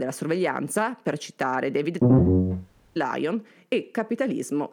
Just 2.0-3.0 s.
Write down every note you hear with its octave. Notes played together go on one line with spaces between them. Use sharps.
B2
C3
F2
F#2